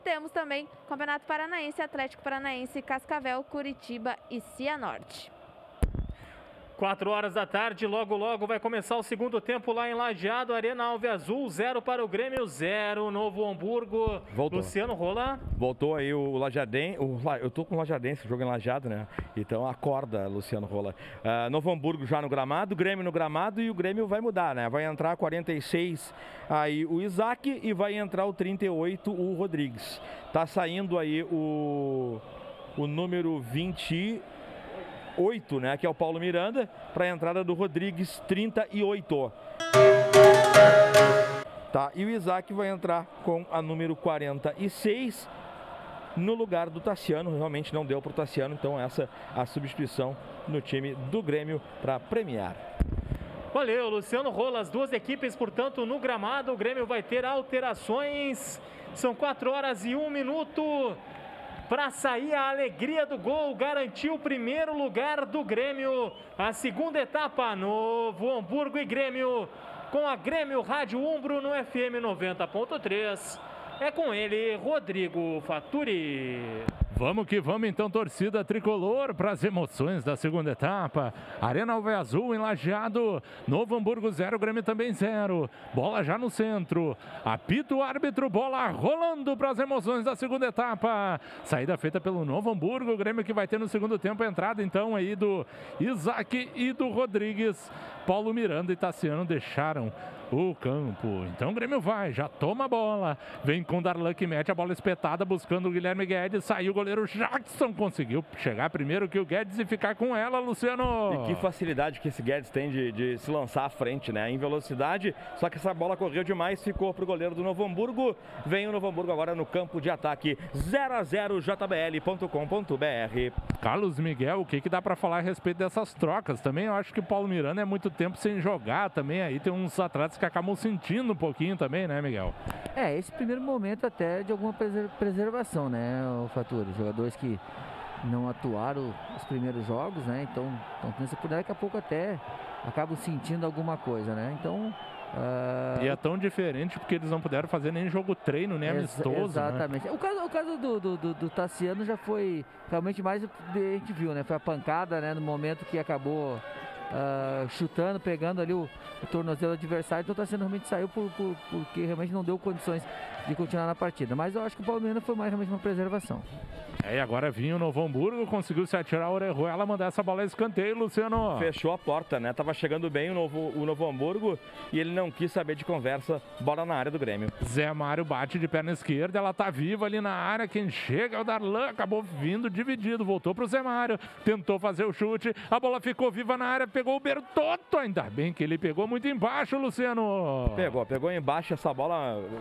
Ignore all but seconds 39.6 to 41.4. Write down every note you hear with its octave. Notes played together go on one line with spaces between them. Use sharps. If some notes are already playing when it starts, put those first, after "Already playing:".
Already playing: E4
C3 D#3 A3
C3 D#3 A3 F#4
G#4
A4
G#4
C#3 E3 G#3
C#3 E3 G#3